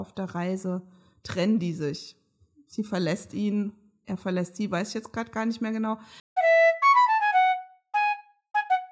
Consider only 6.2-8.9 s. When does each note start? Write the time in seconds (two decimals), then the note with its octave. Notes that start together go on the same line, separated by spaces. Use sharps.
6.36 F#5
6.42 E5
6.82 C#6
6.95 B5
7.07 A5
7.20 G#5
7.33 F#5
7.94 G#5
8.54 G#5
8.70 F#5